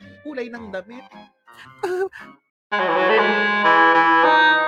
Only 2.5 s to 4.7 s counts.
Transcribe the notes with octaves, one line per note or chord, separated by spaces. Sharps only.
G#3
F#3
E3
F#3
A3
G#3
E3
E3
D#4